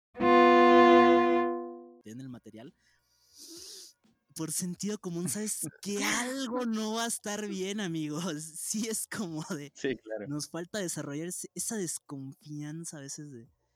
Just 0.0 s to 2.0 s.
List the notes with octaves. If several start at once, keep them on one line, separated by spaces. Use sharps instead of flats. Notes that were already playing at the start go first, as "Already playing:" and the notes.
B3 F4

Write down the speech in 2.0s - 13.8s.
te den el material, por sentido común sabes que algo no va a estar bien, amigos. Sí es como de, Sí, claro. nos falta desarrollar esa desconfianza a veces de...